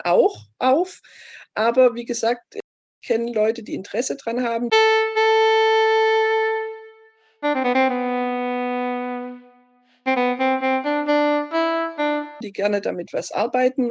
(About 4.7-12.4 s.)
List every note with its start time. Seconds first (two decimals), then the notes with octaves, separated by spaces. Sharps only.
4.72 A4
5.17 A4
7.43 D4
7.55 C4
7.64 B3
7.75 C4
7.89 B3
10.07 C4
10.16 B3
10.40 C4
10.62 C4
10.85 D4
11.08 D4
11.53 E4
11.98 D4